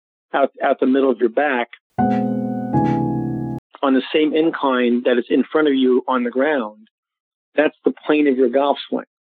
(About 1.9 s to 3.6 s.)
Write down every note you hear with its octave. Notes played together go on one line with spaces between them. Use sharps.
B2 G#3 C4 F#5
C#2 C3 E3 A3 D4 G#5